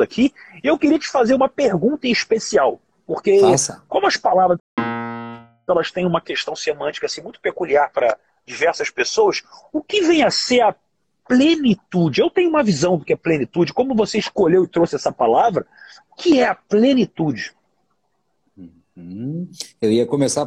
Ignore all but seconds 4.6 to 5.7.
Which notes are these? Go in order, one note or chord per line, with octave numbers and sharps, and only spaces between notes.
A#2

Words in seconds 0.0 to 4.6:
aqui. Eu queria te fazer uma pergunta em especial, porque Faça. como as palavras